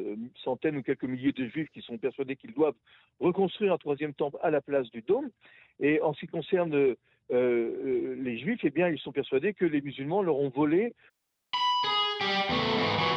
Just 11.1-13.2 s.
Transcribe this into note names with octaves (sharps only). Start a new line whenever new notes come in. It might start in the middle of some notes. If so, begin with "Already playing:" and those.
B5
G#4
G3 G4
E2 A3
G#2 E3
E3 F#3